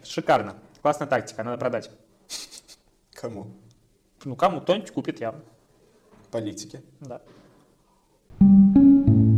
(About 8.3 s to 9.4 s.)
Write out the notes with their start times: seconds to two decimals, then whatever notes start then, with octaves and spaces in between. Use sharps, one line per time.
8.41 G3
8.76 C#4
9.07 A2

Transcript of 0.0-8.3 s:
Шикарно. Классная тактика, надо продать. Кому? Ну, кому кто-нибудь купит явно. политики. Да.